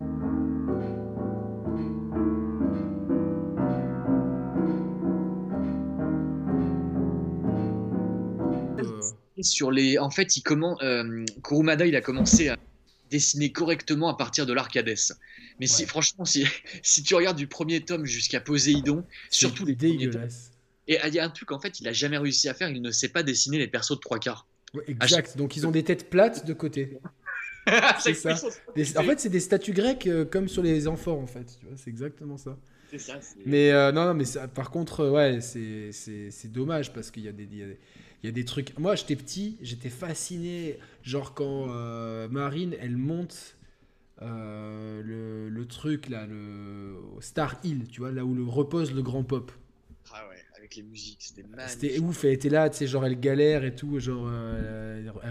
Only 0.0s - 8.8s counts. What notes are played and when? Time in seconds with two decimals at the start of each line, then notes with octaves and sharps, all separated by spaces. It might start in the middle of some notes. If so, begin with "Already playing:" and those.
Already playing: D#2 D#3 A3 C4
0.20 D#2 D#3 A3 C4
0.67 A2 G3 B3 F#4
1.16 A2 G3 B3 F#4
1.65 D#2 D#3 A3 E4
2.12 D#2 D#3 A3 E4
2.60 G2 E3 B3 D#4
3.09 G2 E3 B3 D#4
3.57 C2 C3 F#3 B3
4.05 C2 C3 F#3 B3
4.54 D#3 F#3 B3 E4
5.02 D#3 F#3 B3 E4
5.50 D#2 D#3 G3 C4
5.98 D#2 D#3 G3 C4
6.46 E2 C3 F#3 C4
6.95 E2 C3 F#3 C4
7.44 A2 F#3 B3 D#4
7.91 A2 F#3 B3 D#4
8.39 C2 C3 E3 B3 F#4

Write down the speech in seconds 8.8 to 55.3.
euh. Et sur les, en fait, il comment, euh, Kurumada, il a commencé à dessiner correctement à partir de l'Arcades. Mais si, Ouais. franchement, si, si tu regardes du premier tome jusqu'à Poséidon, surtout les premiers tomes, dégueulasse. et il y a un truc en fait, il a jamais réussi à faire, il ne sait pas dessiner les persos de trois quarts. Ouais, exact. Donc ils ont des têtes plates de côté. C'est ça. Des- en fait, c'est des statues grecques euh, comme sur les amphores en fait. Tu vois, c'est exactement ça. c'est ça. Mais euh, non, non, mais ça, par contre, euh, ouais, c'est dommage parce qu'il y, a des- y, a des- il y a des trucs. Moi, j'étais petit, j'étais fasciné. Genre quand euh, Marine, elle monte euh, le, le truc là, le Star Hill, tu vois, là où le repose le grand pop. Ah ouais, avec les musiques, c'était C'était magnifique. ouf, elle était là, tu sais, genre elle galère et tout, genre euh, elle, elle